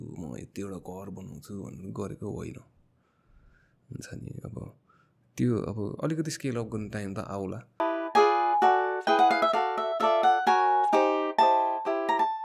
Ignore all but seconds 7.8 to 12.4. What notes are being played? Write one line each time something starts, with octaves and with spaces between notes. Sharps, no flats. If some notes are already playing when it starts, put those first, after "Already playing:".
Already playing: E4 G4 B4 D#5 A5
F4 G#4 B4 D5 G#5
F#4 A4 D5
E4 G#4 B4 G5
F#5
F5
E5
F#4 A4 D5 F5
E5
F4 A4 D5 E5
F#5
F#4 A#4 C#5 G#5
D#4 G4 C5
E4 G4 C5 D#5 A5
E4 G4 C5
A#5
A5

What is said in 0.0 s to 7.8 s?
म यतिवटा घर बनाउँछु भनेर गरेको होइन। हुन्छ नि अब त्यो अब अलिकति स्केल अप गर्ने टाइम त आउला।